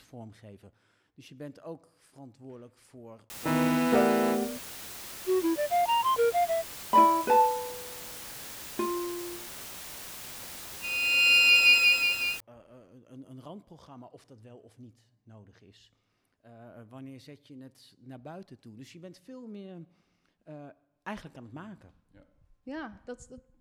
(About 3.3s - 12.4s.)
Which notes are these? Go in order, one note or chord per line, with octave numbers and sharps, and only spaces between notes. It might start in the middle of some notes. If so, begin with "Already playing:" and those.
D#3 E3 B3
A3 G4 A#4 D5 F#5
F#4
E4
D5
F5
A#5
C6
A#4
F5
E5
E4 D5 B5
B4 A5
F4
F6 D#7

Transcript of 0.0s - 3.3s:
vormgeven. Dus je bent ook verantwoordelijk voor